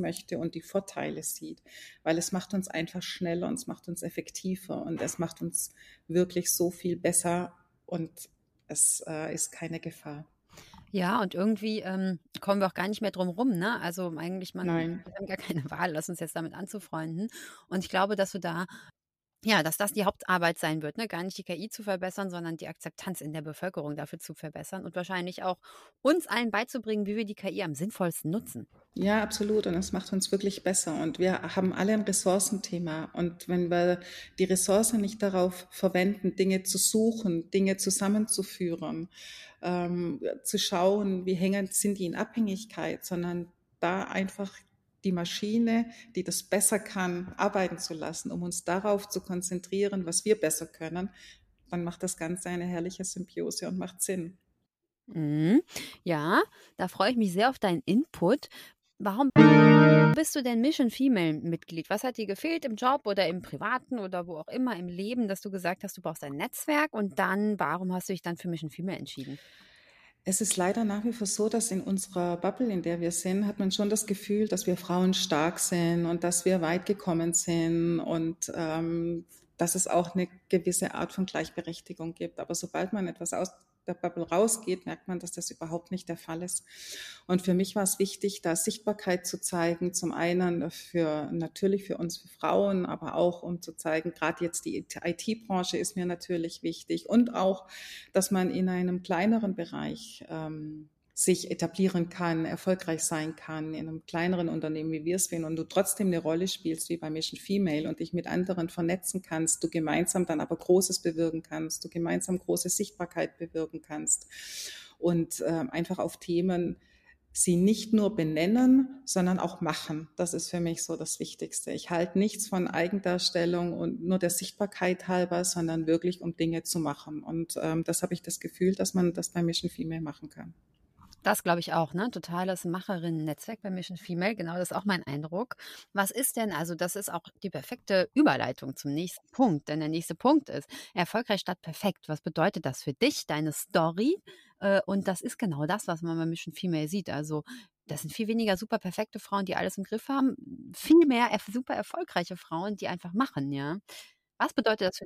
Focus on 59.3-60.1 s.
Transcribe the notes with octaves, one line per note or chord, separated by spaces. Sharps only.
D#3 A3 D4 D#4 A#4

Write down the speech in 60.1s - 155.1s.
bist du denn Mission Female Mitglied? Was hat dir gefehlt im Job oder im Privaten oder wo auch immer im Leben, dass du gesagt hast, du brauchst ein Netzwerk und dann, warum hast du dich dann für Mission Female entschieden? Es ist leider nach wie vor so, dass in unserer Bubble, in der wir sind, hat man schon das Gefühl, dass wir Frauen stark sind und dass wir weit gekommen sind und ähm, dass es auch eine gewisse Art von Gleichberechtigung gibt. Aber sobald man etwas aus der Bubble rausgeht, merkt man, dass das überhaupt nicht der Fall ist. Und für mich war es wichtig, da Sichtbarkeit zu zeigen. Zum einen für, natürlich für uns für Frauen, aber auch um zu zeigen, gerade jetzt die IT-Branche ist mir natürlich wichtig und auch, dass man in einem kleineren Bereich ähm, sich etablieren kann, erfolgreich sein kann in einem kleineren Unternehmen, wie wir es sind, und du trotzdem eine Rolle spielst, wie bei Mission Female, und dich mit anderen vernetzen kannst, du gemeinsam dann aber Großes bewirken kannst, du gemeinsam große Sichtbarkeit bewirken kannst und äh, einfach auf Themen sie nicht nur benennen, sondern auch machen. Das ist für mich so das Wichtigste. Ich halte nichts von Eigendarstellung und nur der Sichtbarkeit halber, sondern wirklich um Dinge zu machen. Und ähm, das habe ich das Gefühl, dass man das bei Mission Female machen kann. Das glaube ich auch, ne? Totales Macherinnen-Netzwerk bei Mission Female. Genau, das ist auch mein Eindruck. Was ist denn, also das ist auch die perfekte Überleitung zum nächsten Punkt, denn der nächste Punkt ist erfolgreich statt perfekt. Was bedeutet das für dich, deine Story? Äh, und das ist genau das, was man bei Mission Female sieht. Also das sind viel weniger super perfekte Frauen, die alles im Griff haben, viel mehr super erfolgreiche Frauen, die einfach machen, ja. Was bedeutet das für